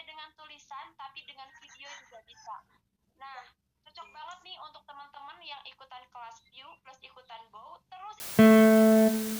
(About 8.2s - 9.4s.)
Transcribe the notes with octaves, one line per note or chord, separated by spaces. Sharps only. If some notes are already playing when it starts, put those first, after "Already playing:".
A3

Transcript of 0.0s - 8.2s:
dengan tulisan, tapi dengan video juga bisa. Nah, cocok banget nih untuk teman-teman yang ikutan kelas view plus ikutan bow. Terus